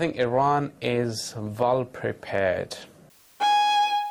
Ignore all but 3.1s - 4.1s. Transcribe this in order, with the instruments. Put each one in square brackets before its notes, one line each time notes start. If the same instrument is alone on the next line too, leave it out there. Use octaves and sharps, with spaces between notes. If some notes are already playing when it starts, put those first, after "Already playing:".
[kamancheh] G#5